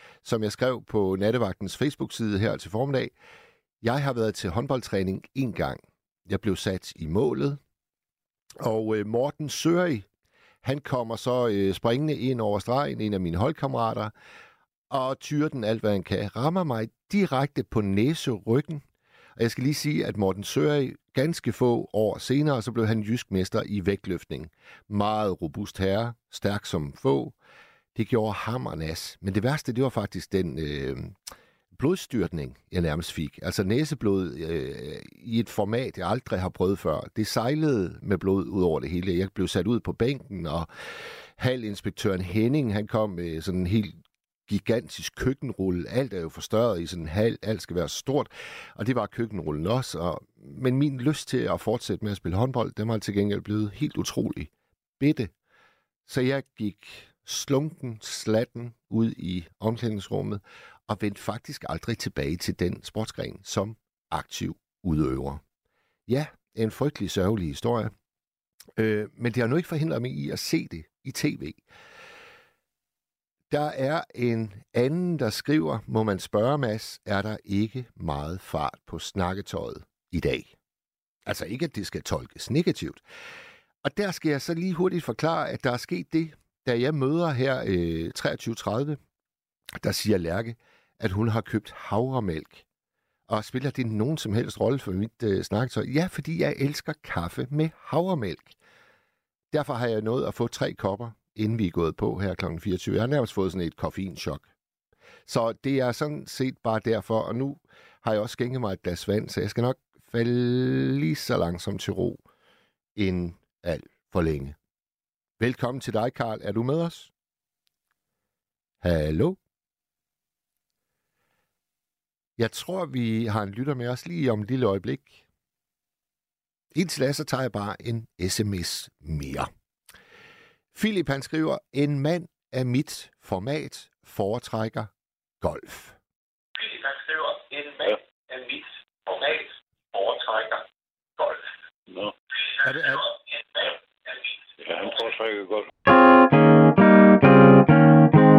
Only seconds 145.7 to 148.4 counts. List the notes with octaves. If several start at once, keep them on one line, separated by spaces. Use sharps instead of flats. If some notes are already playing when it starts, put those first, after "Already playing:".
C4 F4 G#4 C#5
D#3 A#3 C#4 G#4
G3 A#3 D#4
C#3 G3 C4 F4 G#4
D#3 A#3 C#4
D#3 G#3 C4